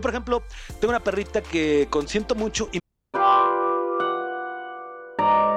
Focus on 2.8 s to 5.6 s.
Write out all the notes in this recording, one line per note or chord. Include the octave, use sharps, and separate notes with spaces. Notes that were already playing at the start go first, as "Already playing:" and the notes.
F4 G4 B4 D5
F#5
G#2 D5 A#5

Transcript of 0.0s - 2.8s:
por ejemplo, tengo una perrita que consiento mucho y